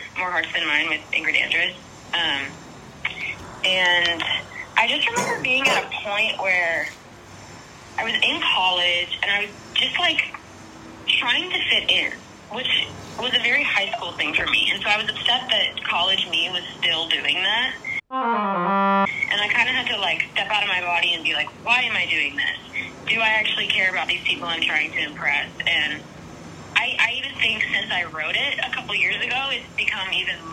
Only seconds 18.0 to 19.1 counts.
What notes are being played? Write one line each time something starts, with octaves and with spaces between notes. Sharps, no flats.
C4
A#3
G#3
G3
F3
G3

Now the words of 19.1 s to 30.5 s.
And I kind of had to like step out of my body and be like, why am I doing this? Do I actually care about these people I'm trying to impress? And I, I even think since I wrote it a couple years ago, it's become even